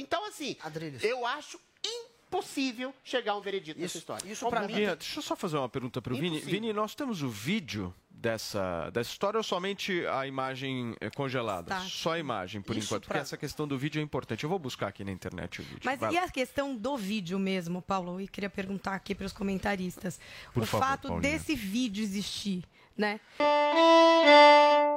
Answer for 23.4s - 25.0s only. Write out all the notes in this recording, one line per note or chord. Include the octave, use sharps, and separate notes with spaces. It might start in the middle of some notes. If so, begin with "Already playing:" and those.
Already playing: D4
E4
D4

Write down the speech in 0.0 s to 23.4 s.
Então, assim, eu acho impossível chegar a um veredito nessa história. Isso Ô, Guinha, Deixa eu só fazer uma pergunta para o Vini. Vini, nós temos o vídeo dessa, dessa história ou somente a imagem é, congelada? Tá. Só a imagem, por Isso enquanto. pra- Porque essa questão do vídeo é importante. Eu vou buscar aqui na internet o vídeo. Mas Vai e lá. a questão do vídeo mesmo, Paulo? E queria perguntar aqui para os comentaristas. Por o favor, fato Paulinha. desse vídeo existir, né?